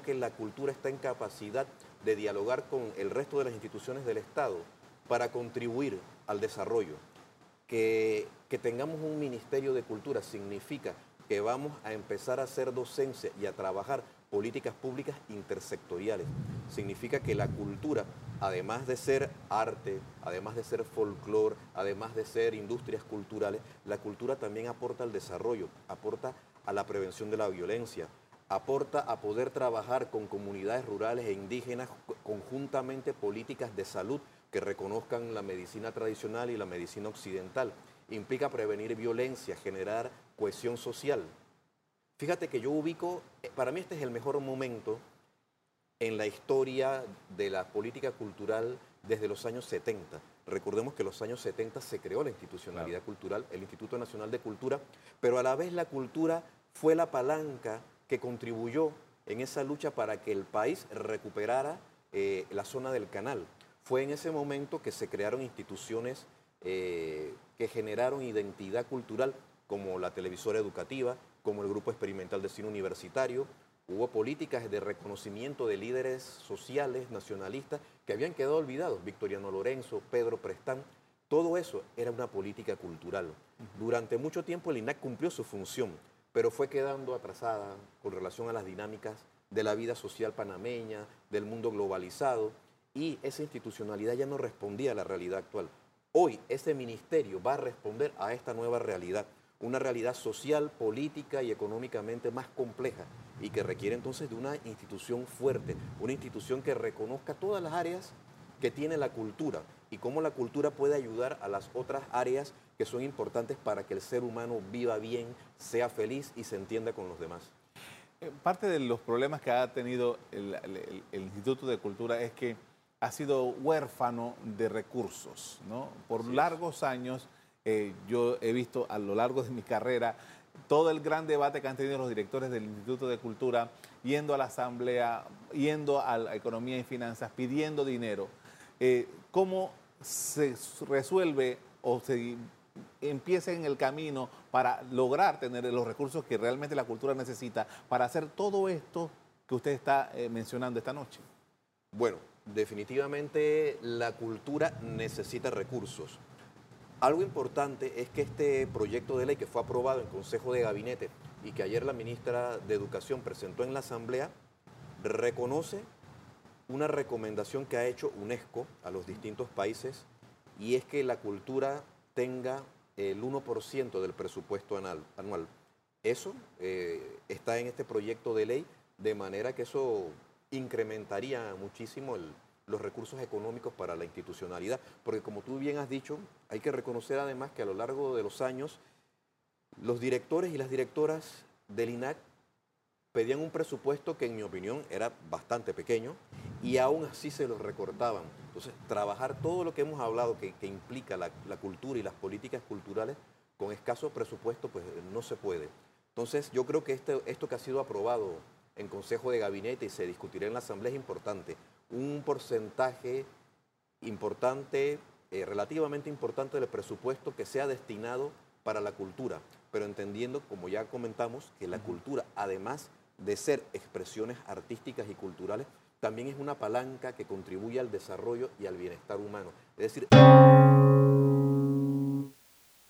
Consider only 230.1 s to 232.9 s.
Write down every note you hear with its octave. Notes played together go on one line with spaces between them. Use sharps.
C#3 C4